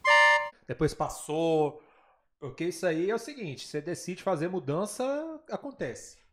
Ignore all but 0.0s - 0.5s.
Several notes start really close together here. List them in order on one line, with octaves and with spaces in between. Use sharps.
C6 D5 A#5